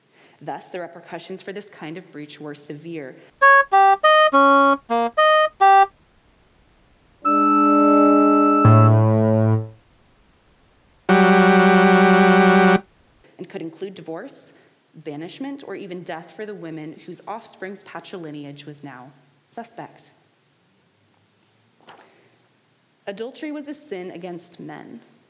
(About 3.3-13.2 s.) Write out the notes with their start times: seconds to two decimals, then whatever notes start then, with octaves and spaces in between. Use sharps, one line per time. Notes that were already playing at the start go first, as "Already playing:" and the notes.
3.42 C#5
3.72 G4
4.04 D#5
4.33 C#4
4.90 A#3
5.18 D#5
5.61 G4
7.25 G#3 D4 E6
8.65 A2
11.09 F#3 G3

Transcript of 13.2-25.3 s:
and could include divorce, banishment, or even death for the women whose offspring's patrilineage was now suspect. Adultery was a sin against men